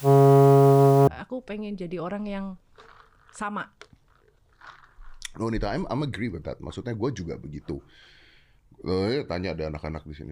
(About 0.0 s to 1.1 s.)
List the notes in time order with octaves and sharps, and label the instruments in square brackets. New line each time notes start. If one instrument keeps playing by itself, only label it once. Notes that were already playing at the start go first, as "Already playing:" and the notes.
[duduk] C#3